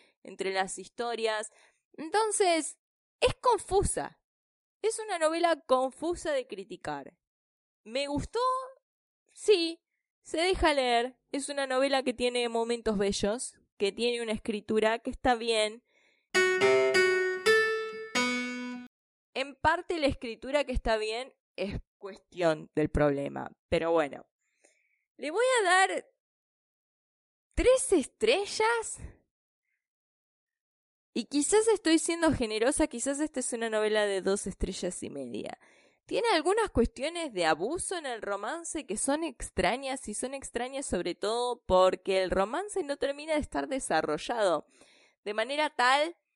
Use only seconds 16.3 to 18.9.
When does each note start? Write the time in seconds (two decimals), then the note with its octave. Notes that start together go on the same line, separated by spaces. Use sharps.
16.35 F#4
16.61 C3
16.95 F#4
17.46 A4
18.15 B3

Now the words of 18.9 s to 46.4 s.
En parte la escritura que está bien es cuestión del problema. Pero bueno, le voy a dar tres estrellas. Y quizás estoy siendo generosa, quizás esta es una novela de dos estrellas y media tiene algunas cuestiones de abuso en el romance que son extrañas y son extrañas sobre todo porque el romance no termina de estar desarrollado de manera tal